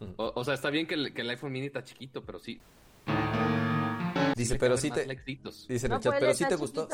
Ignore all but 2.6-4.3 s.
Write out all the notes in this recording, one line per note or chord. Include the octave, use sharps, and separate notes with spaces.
D2 A2 D#3
A2 A#3
F3
D3 C#4 F#4 A4 E5 G#5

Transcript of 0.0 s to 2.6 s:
O, sea, está bien que el, iPhone mini está chiquito, pero sí.